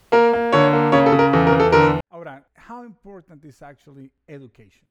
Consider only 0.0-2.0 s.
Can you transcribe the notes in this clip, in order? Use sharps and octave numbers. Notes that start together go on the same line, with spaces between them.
A#3 A#4
A#3
D3 C#5
A#3
C#3 C#5
A4
C#3
A#4
E2 A4
A#4
E2
A4
D3 A#4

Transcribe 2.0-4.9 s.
Ahora, how important is actually education?